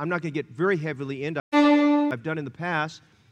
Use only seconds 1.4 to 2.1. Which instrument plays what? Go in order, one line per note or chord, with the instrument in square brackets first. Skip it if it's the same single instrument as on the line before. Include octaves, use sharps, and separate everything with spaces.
[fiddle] D4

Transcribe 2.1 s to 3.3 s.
I've done in the past.